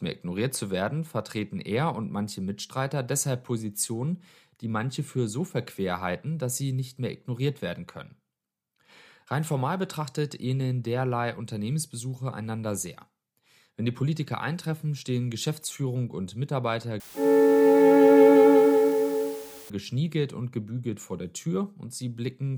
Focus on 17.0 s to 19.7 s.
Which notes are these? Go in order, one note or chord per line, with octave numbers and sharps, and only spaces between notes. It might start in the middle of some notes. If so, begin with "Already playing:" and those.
C#4 A4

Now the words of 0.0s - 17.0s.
mehr ignoriert zu werden, vertreten er und manche Mitstreiter deshalb Positionen, die manche für so verquer halten, dass sie nicht mehr ignoriert werden können. Rein formal betrachtet ähneln derlei Unternehmensbesuche einander sehr. Wenn die Politiker eintreffen, stehen Geschäftsführung und Mitarbeiter